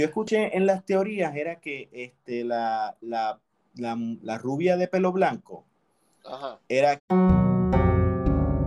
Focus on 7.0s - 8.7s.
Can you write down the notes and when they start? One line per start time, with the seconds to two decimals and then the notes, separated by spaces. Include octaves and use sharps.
7.10 F#3
7.29 D#2 B2
7.72 A1 F2 C3
8.26 G#1 D2 C#4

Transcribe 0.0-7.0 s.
escuché en las teorías era que este, la, la, la, rubia de pelo blanco era